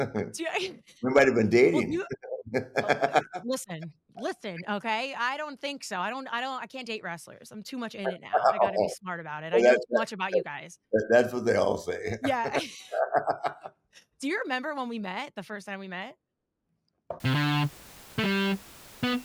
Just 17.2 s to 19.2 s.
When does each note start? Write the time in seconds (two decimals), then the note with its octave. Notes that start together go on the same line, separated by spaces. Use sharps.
17.25 C3
17.35 D3
18.18 A3
18.24 G3
19.03 B3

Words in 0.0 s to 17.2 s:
Do you- we might have been well, dating. you, oh, listen, listen. Okay, I don't think so. I don't. I don't. I can't date wrestlers. I'm too much in it now. I got to be smart about it. I know too much about you guys. That's what they all say. Yeah. Do you remember when we met? The first time we met?